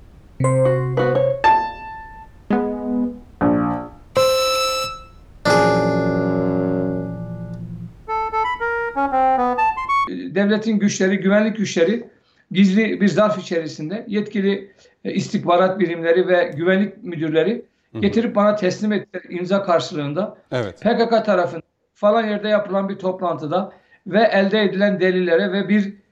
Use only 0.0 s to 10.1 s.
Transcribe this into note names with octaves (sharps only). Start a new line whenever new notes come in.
C3 C5
F#4
B3 F#4 B4
C#5
A5
G#3 B3
A#1
C5 E6
F#2 A#2 E3 F3 D4 G#4
A4
A4
B5
A#4
C#4
C4
B3
A5
C6
C#6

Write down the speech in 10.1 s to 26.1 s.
devletin güçleri, güvenlik güçleri gizli bir zarf içerisinde yetkili e, istihbarat birimleri ve güvenlik müdürleri getirip bana teslim ettiler imza karşılığında. Evet. PKK tarafından falan yerde yapılan bir toplantıda ve elde edilen delillere ve bir